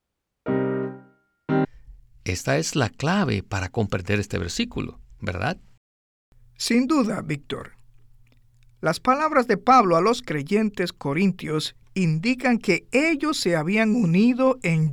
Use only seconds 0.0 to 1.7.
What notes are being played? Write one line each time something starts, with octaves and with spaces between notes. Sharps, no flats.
C3 G3 C4 D#4 A#4
D#3 G3 C4